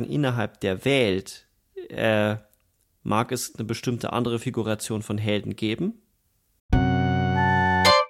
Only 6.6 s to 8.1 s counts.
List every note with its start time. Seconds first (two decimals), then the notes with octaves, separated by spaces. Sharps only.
6.73 F#2 C3 F#5
7.36 A5
7.85 C5 D5 C6